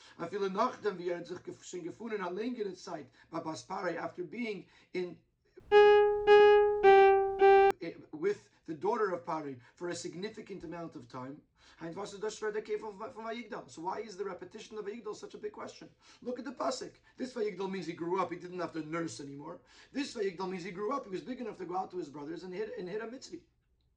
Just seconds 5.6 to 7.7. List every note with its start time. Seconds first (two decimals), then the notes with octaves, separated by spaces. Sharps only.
5.72 G#4
6.28 G#4
6.84 G4
7.40 G4